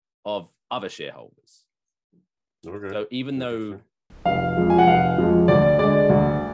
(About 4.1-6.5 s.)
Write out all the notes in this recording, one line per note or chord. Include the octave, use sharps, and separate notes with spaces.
F1 F5
F2 F3 G#3
G#5
F#5
F1 F5
F2 F3 G#3
D2 D5
D3 G#3 D5
D2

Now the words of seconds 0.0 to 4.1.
of other shareholders. Okay. So even though